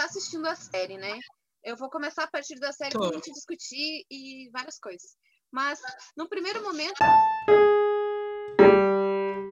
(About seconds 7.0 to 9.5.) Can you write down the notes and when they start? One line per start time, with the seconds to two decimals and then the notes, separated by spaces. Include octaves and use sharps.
7.01 A5
7.48 G#4
8.59 G3